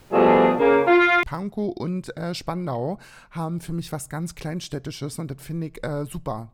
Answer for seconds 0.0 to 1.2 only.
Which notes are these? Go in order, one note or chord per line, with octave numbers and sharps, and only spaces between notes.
B2 F3 G3 A3 D4 G#4
C#3 A#3
F4